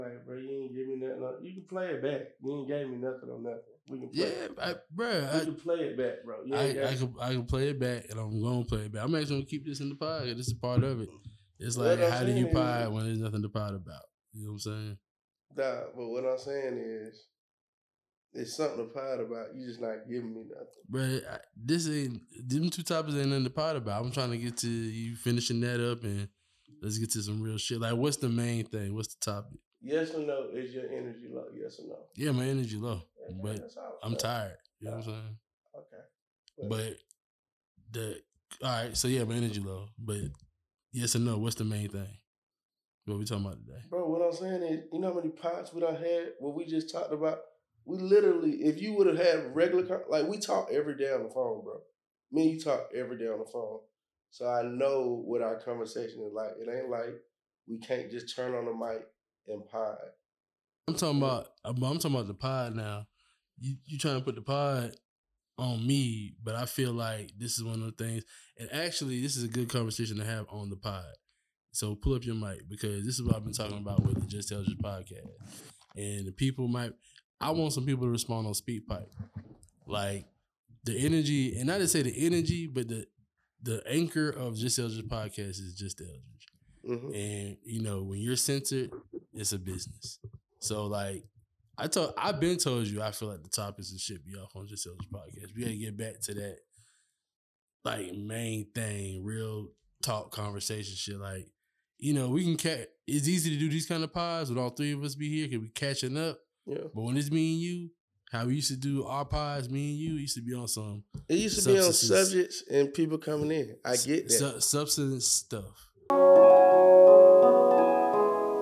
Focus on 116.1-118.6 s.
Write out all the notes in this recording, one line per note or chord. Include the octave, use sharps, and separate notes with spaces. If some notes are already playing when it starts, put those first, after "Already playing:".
Already playing: F#3 C#4
E4 A5
G#5
F#5
G#5
F#3
G#3 A5
B3
A5
E4 G#5
G#3